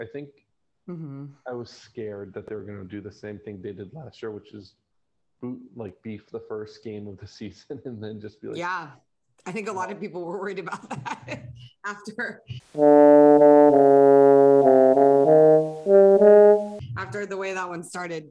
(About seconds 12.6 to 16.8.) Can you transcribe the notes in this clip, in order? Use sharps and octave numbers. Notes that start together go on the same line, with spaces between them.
D3
D3
C#3
C3
C#3
D#3
G3
G#3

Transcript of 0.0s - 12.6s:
I think hmm I was scared that they were going to do the same thing they did last year, which is boot like beef the first game of the season and then just be like, Yeah. I think a lot of people were worried about that after